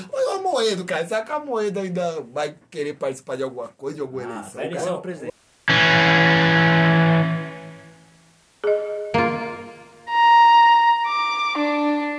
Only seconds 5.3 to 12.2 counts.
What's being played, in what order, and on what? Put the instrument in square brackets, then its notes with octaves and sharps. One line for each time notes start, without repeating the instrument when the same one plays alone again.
[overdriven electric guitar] E3 C#4
[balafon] G#4 D#5
[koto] A#3 F4
[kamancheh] A#5
D6
D4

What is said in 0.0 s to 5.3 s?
O Amoedo, cara. Será que o Amoedo ainda vai querer participar de alguma coisa, de alguma Ah, eleição? vai cara? O, presidente.